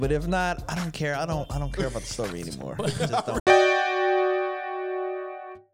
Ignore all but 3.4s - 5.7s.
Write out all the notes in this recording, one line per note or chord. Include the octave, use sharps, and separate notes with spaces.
F#4 D5 D#5 G5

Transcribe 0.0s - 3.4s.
But if not, I don't care. I don't. I don't care about the story anymore. I just don't.